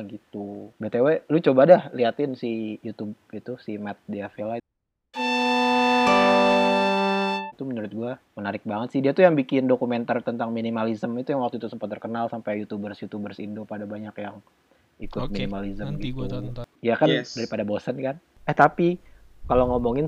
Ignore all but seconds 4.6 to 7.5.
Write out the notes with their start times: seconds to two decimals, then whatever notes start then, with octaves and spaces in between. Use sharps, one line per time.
5.18 B3 A5
6.07 G3 D5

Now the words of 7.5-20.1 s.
itu menurut gue menarik banget sih. Dia tuh yang bikin dokumenter tentang minimalism itu yang waktu itu sempat terkenal sampai youtubers youtubers Indo pada banyak yang ikut Oke, minimalism nanti gitu. gue tonton. Ya kan Yes. daripada bosan kan. Eh tapi kalau ngomongin